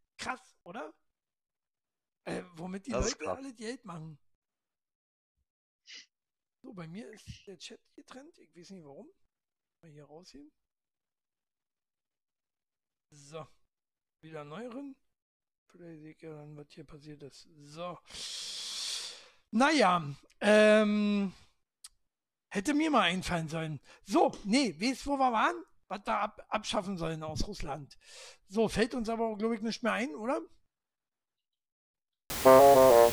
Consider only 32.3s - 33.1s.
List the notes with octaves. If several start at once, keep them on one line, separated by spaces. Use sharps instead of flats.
C3
C#3
C3
A#2